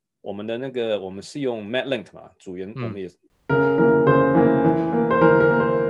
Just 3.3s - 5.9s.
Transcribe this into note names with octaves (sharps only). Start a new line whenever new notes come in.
C#3 A#4
E3 A#3 A#4
C#3 C5
E3 A#3
E3
A#3
C5
E3 A#4
A#4
A#3
C5